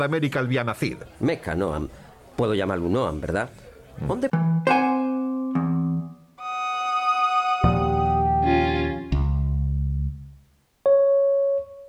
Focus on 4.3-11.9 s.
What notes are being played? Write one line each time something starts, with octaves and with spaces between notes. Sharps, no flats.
E3
C4 C5 F#5 G#5 D6
E2
F#5 D#6
D#2 A#2 F3 G4
C#4 F4
C#2
C#5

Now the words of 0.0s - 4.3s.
de América el Vianacid. Meca, Noam. Puedo llamarlo Noam, ¿verdad? ¿Dónde